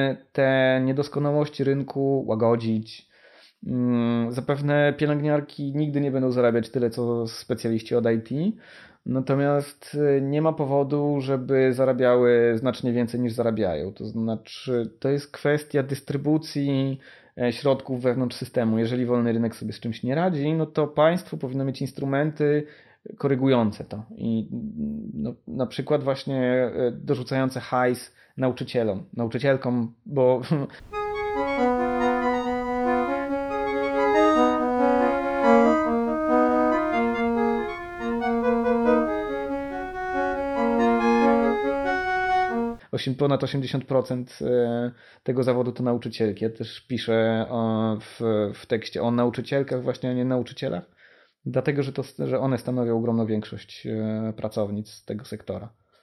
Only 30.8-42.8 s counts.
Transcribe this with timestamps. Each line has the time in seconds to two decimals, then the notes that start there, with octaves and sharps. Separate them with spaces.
30.93 G#4 D#6
31.14 G#4 C#6
31.36 C#4 B5
31.47 C#6
31.57 B3 B5
31.78 F4
32.00 B3 A#5
32.21 B3 B5
32.33 A#5
32.43 B3 B5
32.64 B3
32.85 F4
33.07 C#4
33.29 C#4
33.50 G#4 D#6
33.66 C#6
33.71 C#4
33.82 C#6
33.93 G#4 B5
34.14 D#4 A#5
34.36 B3
34.58 B3
34.78 C#4
35.00 F4
35.21 C#4
35.43 A#3 B5
35.64 D#4
35.85 A#3
36.07 D#4
36.29 B3
36.50 D#4
36.71 F4 B5
36.92 A#3 F5
37.14 A#3 F5
37.36 G#4
37.57 F4
37.68 C#6
37.78 F4
37.99 A#3 A#5
38.21 A#3 F#5
38.42 A#3 B4
38.63 A#3 B4
38.85 D#4 B4
39.07 G#4
39.28 C#4
39.49 C#4
39.71 F#4
39.93 F#4
40.14 C#4
40.35 C#4
40.56 A#3 B5
40.78 F4 A#5
40.99 A#3 G#5
41.21 C#4
41.42 G#4
41.63 C#4
41.85 F#4 F#5
42.06 F#4
42.28 F#4
42.50 A#3